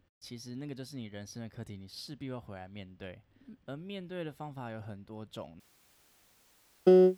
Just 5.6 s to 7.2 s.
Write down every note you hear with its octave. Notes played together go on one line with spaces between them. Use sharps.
F#3